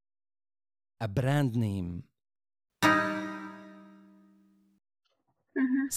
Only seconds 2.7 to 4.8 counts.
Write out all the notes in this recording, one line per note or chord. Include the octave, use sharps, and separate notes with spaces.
G3 D#4 E4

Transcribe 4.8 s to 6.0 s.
Mhm.